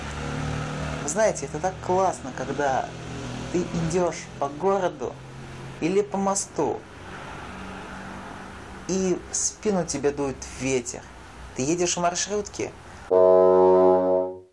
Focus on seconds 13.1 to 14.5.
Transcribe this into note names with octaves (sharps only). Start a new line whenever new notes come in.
F#2